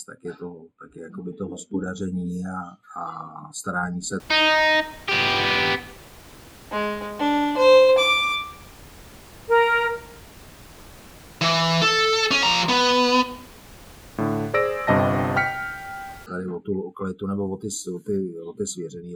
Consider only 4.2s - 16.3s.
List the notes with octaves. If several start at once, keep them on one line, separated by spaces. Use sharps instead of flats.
D#4
B3 G4
G#3
D4
C5
D6
A#4
E3
A4
C#4
F3 A#5
B3
A2 D3
G#4 C5 D5 E6 A#6 D7
G1 G2 C3 D#5 A5 A#6
G5 F6 B6 C#7